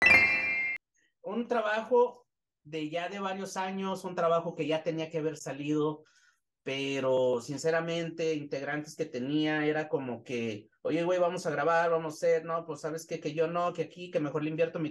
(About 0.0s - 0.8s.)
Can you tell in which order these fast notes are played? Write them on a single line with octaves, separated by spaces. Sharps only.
B6 E7 D7 C7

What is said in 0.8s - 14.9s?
un trabajo de ya de varios años, un trabajo que ya tenía que haber salido, pero sinceramente, integrantes que tenía era como que, oye, güey, vamos a grabar, vamos a hacer, no, pues sabes qué, que yo no, que aquí, que mejor le invierto mi